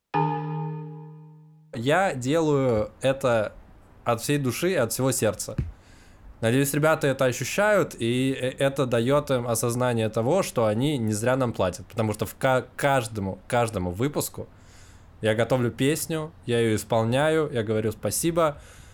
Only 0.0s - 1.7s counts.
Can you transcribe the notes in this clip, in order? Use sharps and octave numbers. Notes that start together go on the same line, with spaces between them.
D#3 D4 G#4 G#5 B5